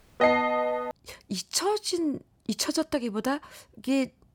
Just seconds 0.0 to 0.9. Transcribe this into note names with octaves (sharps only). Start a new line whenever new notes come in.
B3 D#5 A5 C7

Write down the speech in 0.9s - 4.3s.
잊혀진, 잊혀졌다기보다, 이게